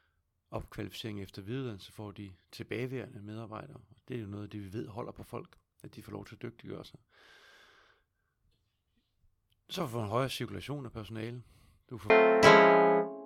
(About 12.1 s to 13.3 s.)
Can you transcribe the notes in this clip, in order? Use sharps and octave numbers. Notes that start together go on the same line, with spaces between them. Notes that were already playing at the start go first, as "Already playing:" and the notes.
Already playing: F#3 A3 C4 F4
F3 G#3 C#4 E4